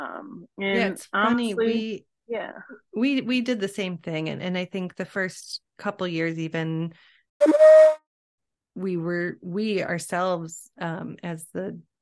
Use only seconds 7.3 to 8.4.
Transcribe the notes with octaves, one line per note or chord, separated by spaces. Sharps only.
D5
D#4
D5
D#5